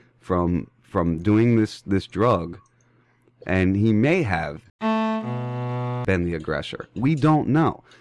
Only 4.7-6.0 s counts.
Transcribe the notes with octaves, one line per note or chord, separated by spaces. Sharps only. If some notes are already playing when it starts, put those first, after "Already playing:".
A3
B2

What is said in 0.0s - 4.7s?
from from doing this this drug, and he may have